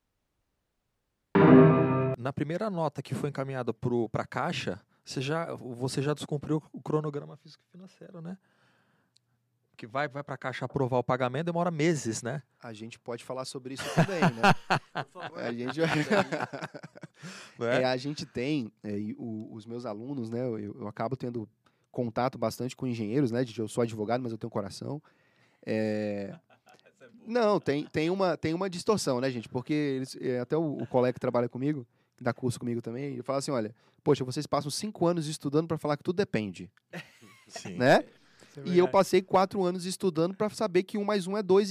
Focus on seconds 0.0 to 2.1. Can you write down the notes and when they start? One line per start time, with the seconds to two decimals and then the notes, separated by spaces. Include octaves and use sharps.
1.35 G2
1.41 D#3
1.47 C3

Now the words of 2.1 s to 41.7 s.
Na primeira nota que foi encaminhada para a Caixa, você já, você já descumpriu o cronograma físico e financeiro, né? Que vai, vai para a Caixa aprovar o pagamento, demora meses, né? A gente pode falar sobre isso também, né? a, gente... é? é? a gente tem, é, o, os meus alunos, né? Eu, eu, acabo tendo contato bastante com engenheiros, né? Eu sou advogado, mas eu tenho coração. É... Não, tem, tem, uma, tem uma distorção, né, gente? Porque eles, é, até o, o colega que trabalha comigo, que dá curso comigo também, ele fala assim: olha, poxa, vocês passam cinco anos estudando para falar que tudo depende. Sim. Né? É e eu passei quatro anos estudando para saber que um mais um é dois